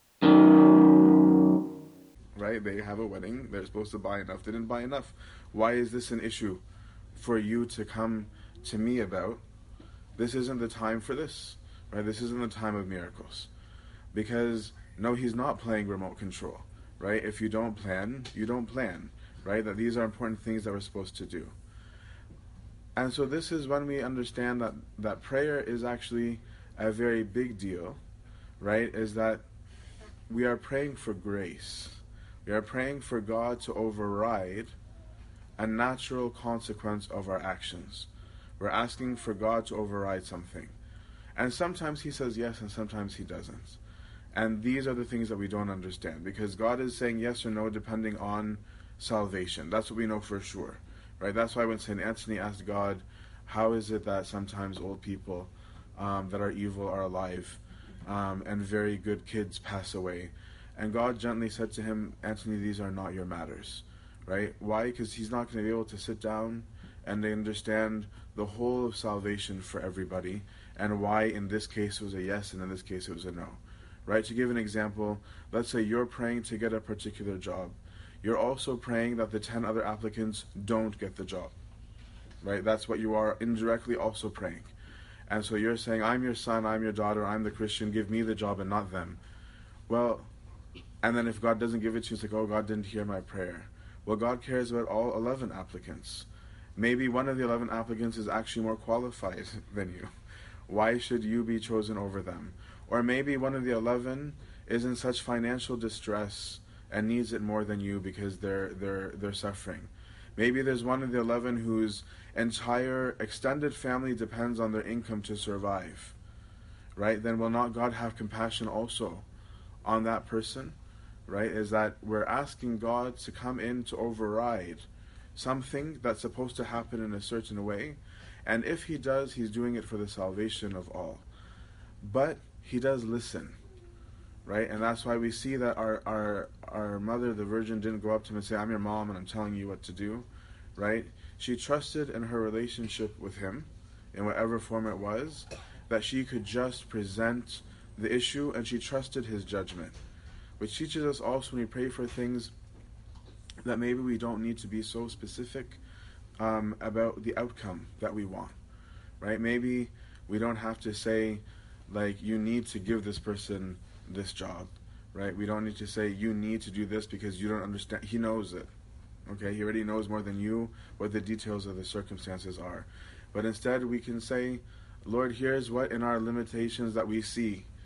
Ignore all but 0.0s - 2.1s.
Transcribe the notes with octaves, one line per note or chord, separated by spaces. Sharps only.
F#2 D#3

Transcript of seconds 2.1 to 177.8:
Right? They have a wedding. They're supposed to buy enough. They didn't buy enough. Why is this an issue for you to come to me about? This isn't the time for this. Right? This isn't the time of miracles. Because no, he's not playing remote control. Right? If you don't plan, you don't plan. Right? That these are important things that we're supposed to do. And so this is when we understand that, that prayer is actually a very big deal, right? Is that we are praying for grace. We are praying for God to override a natural consequence of our actions. We're asking for God to override something. And sometimes He says yes, and sometimes He doesn't. And these are the things that we don't understand because God is saying yes or no depending on salvation. That's what we know for sure. Right? That's why when St. Anthony asked God, How is it that sometimes old people um, that are evil are alive um, and very good kids pass away? And God gently said to him, Anthony, these are not your matters. Right? Why? Because he's not going to be able to sit down and they understand the whole of salvation for everybody and why in this case it was a yes and in this case it was a no. Right? To give an example, let's say you're praying to get a particular job you're also praying that the 10 other applicants don't get the job. Right? That's what you are indirectly also praying. And so you're saying, I'm your son, I'm your daughter, I'm the Christian, give me the job and not them. Well, and then if God doesn't give it to you, it's like, oh, God didn't hear my prayer. Well, God cares about all 11 applicants. Maybe one of the 11 applicants is actually more qualified than you. Why should you be chosen over them? Or maybe one of the 11 is in such financial distress and needs it more than you because they're they're they're suffering. Maybe there's one of the eleven whose entire extended family depends on their income to survive. Right? Then will not God have compassion also on that person? Right? Is that we're asking God to come in to override something that's supposed to happen in a certain way. And if he does, he's doing it for the salvation of all. But he does listen right? And that's why we see that our, our, our mother, the Virgin, didn't go up to him and say, I'm your mom and I'm telling you what to do, right? She trusted in her relationship with him, in whatever form it was, that she could just present the issue and she trusted his judgment. Which teaches us also when we pray for things that maybe we don't need to be so specific um, about the outcome that we want, right? Maybe we don't have to say, like, you need to give this person this job, right? We don't need to say you need to do this because you don't understand. He knows it. Okay, he already knows more than you what the details of the circumstances are. But instead, we can say, Lord, here's what in our limitations that we see,